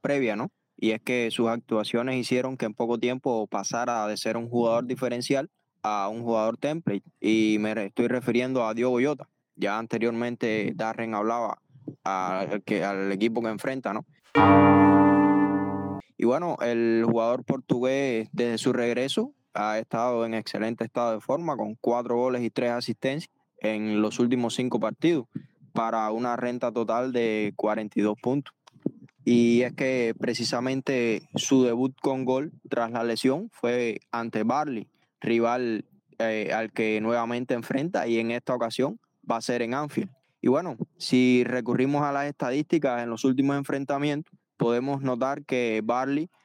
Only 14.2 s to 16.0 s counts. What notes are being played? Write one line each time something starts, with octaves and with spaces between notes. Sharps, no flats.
G2 C#3 D4 A#4